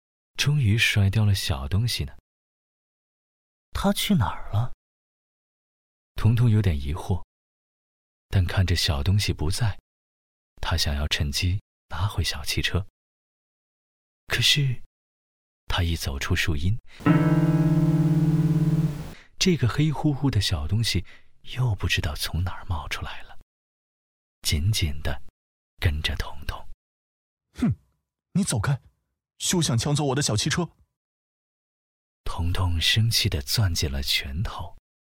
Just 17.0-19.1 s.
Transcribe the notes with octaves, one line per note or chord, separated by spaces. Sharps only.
D3 E3 D#4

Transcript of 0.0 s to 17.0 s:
终于甩掉了小东西呢。他去哪儿了？彤彤有点疑惑，但看着小东西不在，他想要趁机拿回小汽车。可是，他一走出树荫，